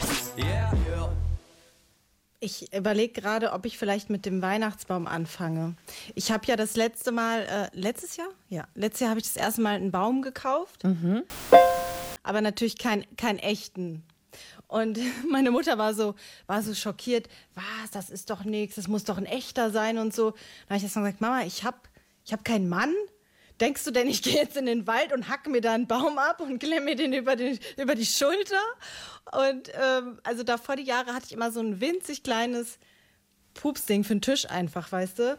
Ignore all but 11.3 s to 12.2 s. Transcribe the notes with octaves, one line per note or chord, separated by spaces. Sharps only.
C5 F5